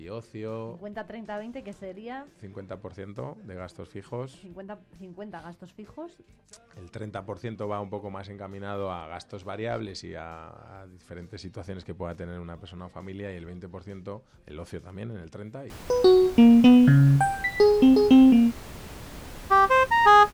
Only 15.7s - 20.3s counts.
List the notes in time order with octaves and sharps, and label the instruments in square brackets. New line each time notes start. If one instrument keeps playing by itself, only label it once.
[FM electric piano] B4
F#4
A#3
B3
C#3
G5
B6
G#4
C4
G#4
C4
A#3
[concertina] G4
C5
A#5
G#4